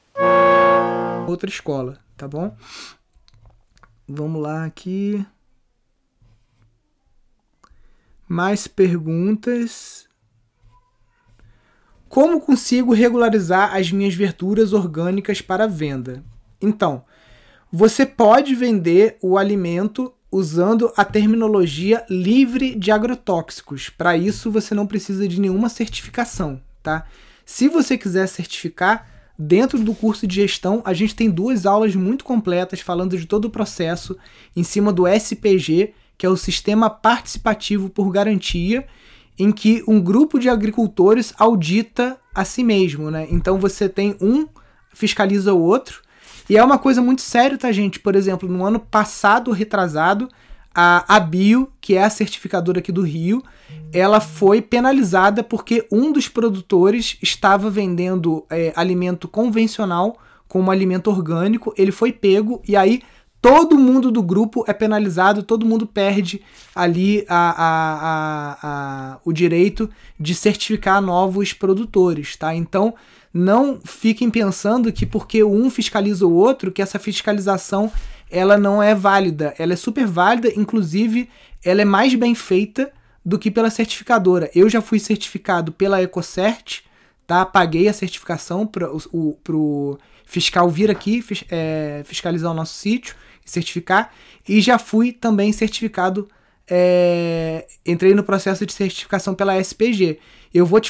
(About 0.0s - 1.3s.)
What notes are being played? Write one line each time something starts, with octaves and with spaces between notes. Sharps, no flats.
A#2 F3 C#5